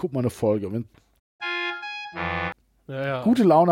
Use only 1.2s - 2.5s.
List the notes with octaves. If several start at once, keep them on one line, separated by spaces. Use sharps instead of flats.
F4 G#5
G#5
F2 E3